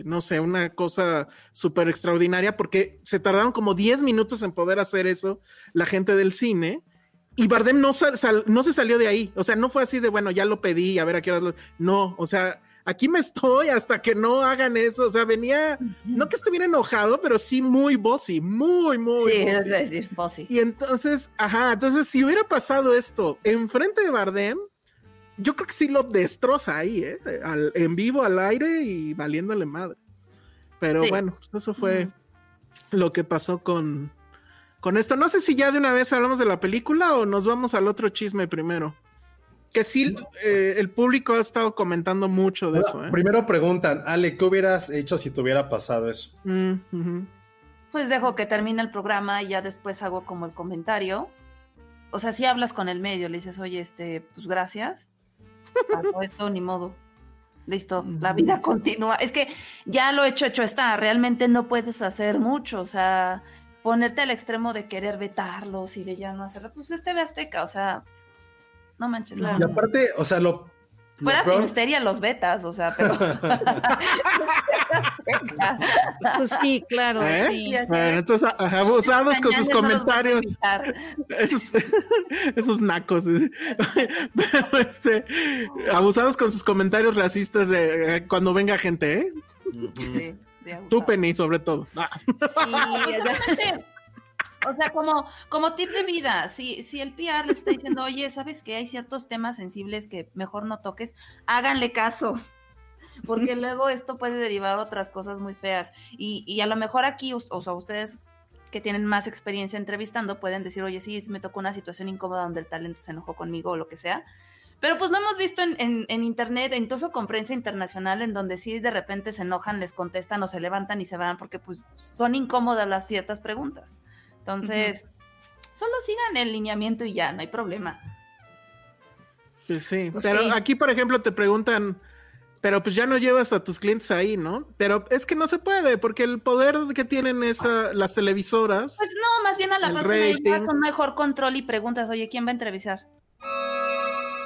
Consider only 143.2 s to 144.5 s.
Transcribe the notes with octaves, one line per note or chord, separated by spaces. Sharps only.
B3 C#5 E5 D#6 E6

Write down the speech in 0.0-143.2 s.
no sé, una cosa súper extraordinaria porque se tardaron como 10 minutos en poder hacer eso la gente del cine. Y Bardem no, sal- no se salió de ahí. O sea, no fue así de, bueno, ya lo pedí, a ver a qué horas lo... No, o sea, aquí me estoy hasta que no hagan eso. O sea, venía, no que estuviera enojado, pero sí muy bossy, muy, muy. Sí, bossy. es decir, sí. Y entonces, ajá, entonces si hubiera pasado esto enfrente de Bardem, yo creo que sí lo destroza ahí, ¿eh? Al- en vivo, al aire y valiéndole madre. Pero Sí. bueno, pues eso fue lo que pasó con, con esto. No sé si ya de una vez hablamos de la película o nos vamos al otro chisme primero. Que sí, eh, el público ha estado comentando mucho de eso, ¿eh? Primero preguntan, Ale, ¿qué hubieras hecho si te hubiera pasado eso? Mm. Pues dejo que termine el programa y ya después hago como el comentario. O sea, si hablas con el medio, le dices, oye, este, pues gracias. Pasó esto, ni modo. Listo, la vida continúa. Es que ya lo hecho, hecho está. Realmente no puedes hacer mucho. O sea, ponerte al extremo de querer vetarlos y de ya no hacerlo. Pues este ve Azteca, o sea, no manches. la- Y aparte, o sea, lo. lo Fuera peor- Filmsteria los vetas, o sea, pero. Pues sí, claro, ¿Eh? sí. Bueno, entonces, abusados con sus no comentarios. Esos, esos nacos. Pero este, abusados con sus comentarios racistas de eh, cuando venga gente, ¿eh? Sí, sí, abusado. Tú, Penny, sobre todo. Ah. Sí, Justamente, O sea, como, como tip de vida, si, si el PR les está diciendo, oye, ¿sabes que hay ciertos temas sensibles que mejor no toques? Háganle caso, porque luego esto puede derivar otras cosas muy feas. Y, y a lo mejor aquí, o sea, ustedes que tienen más experiencia entrevistando pueden decir, oye, sí, me tocó una situación incómoda donde el talento se enojó conmigo o lo que sea. Pero pues lo hemos visto en, en- en internet, incluso con prensa internacional, en donde sí de repente se enojan, les contestan o se levantan y se van porque pues son incómodas las ciertas preguntas. Entonces, solo sigan el lineamiento y ya, no hay problema. Pues sí, Pues pero sí. aquí, por ejemplo, te preguntan, pero pues ya no llevas a tus clientes ahí, ¿no? Pero es que no se puede, porque el poder que tienen esa, las televisoras. Pues no, más bien a la llevas un mejor control y preguntas, oye, ¿quién va a entrevistar?